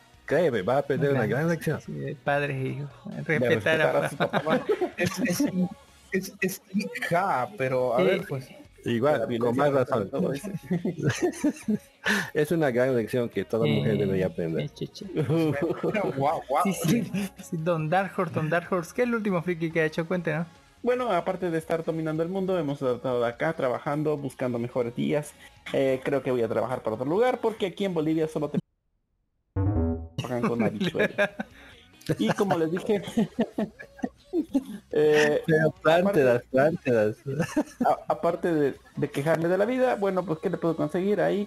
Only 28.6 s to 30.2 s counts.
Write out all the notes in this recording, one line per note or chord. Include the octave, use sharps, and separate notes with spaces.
G2
G#2
E2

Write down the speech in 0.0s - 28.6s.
Créeme, va a aprender una gran lección. Sí, padres e hijos. Respetar a, a su papá. Es, es, es, es hija, pero a Sí. ver, pues. Igual, con más razón. todo. Es una gran lección que toda mujer Eh, debería aprender. eh. Guau, guau. Sí, sí, sí, Don Dark Horse, Don Dark Horse, ¿qué es el último friki que ha hecho? Cuéntenos. Bueno, aparte de estar dominando el mundo, hemos estado acá trabajando, buscando mejores días. Eh, creo que voy a trabajar para otro lugar porque aquí en Bolivia solo te